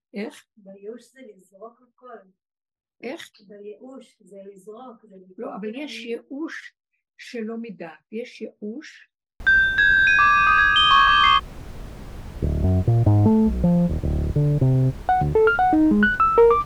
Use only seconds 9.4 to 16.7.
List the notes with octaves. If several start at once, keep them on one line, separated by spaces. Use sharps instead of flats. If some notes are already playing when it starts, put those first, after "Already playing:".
G6
G#6
D#7
D6
D#6
G#6
G7
C#6
D6
C7
D1
F#2
A#2
G#2
A3
B1
F3
D#1
D1
D3
C3
F#5
D2
A4
F6
F#5
D#4
G#3
F#6
E6
A#4
D6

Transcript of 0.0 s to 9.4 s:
איך? בייאוש זה לזרוק הכל. איך? בייאוש זה לזרוק. זה לא, אבל יש ייאוש שלא מדעת, יש ייאוש